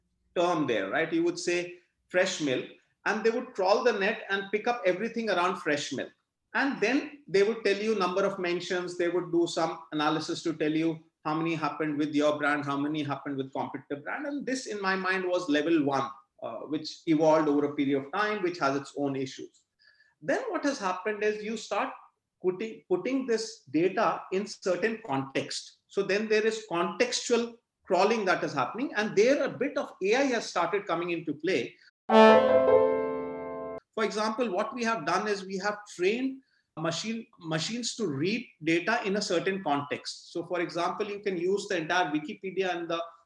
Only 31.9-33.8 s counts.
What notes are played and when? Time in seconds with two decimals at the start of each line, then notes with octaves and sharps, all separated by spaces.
32.10 A3 D5 F#5
32.29 C5 E5
32.48 C5 E5
32.67 A4 C5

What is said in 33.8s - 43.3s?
For example, what we have done is we have trained machine machines to read data in a certain context. So for example, you can use the entire Wikipedia and the